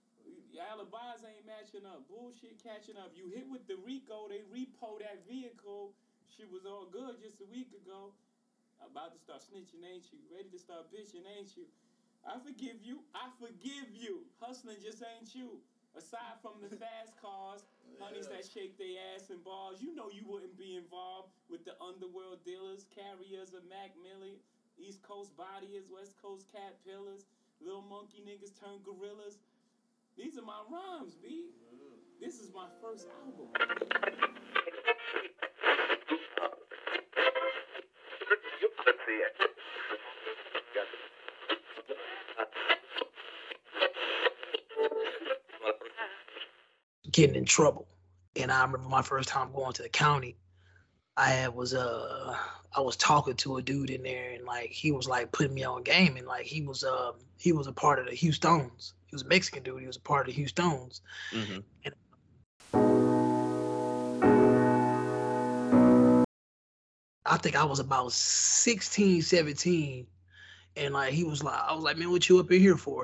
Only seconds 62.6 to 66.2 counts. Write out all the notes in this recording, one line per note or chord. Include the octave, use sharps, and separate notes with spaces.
B2 G#3 D#4 F#4
B2 G#3 D#4 F#4
B2 F#3 B3 D#4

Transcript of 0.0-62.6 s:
your alibis ain't matching up. Bullshit catching up. You hit with the Rico, they repo that vehicle. Shit was all good just a week ago. About to start snitching, ain't you? Ready to start bitching, ain't you? I forgive you. I forgive you. Hustling just ain't you. Aside from the fast cars, honeys that shake their ass in bars, you know you wouldn't be involved with the underworld dealers, carriers of Mac Millie, East Coast bodiers, West Coast cat pillars, little monkey niggas turn gorillas. These are my rhymes, B. Mm-hmm. This is my first album. Getting in trouble. And I remember my first time going to the county. I had was uh I was talking to a dude in there and like he was like putting me on game and like he was um he was a part of the Houstones. He was a Mexican dude. He was a part of the Houstones. Mm-hmm.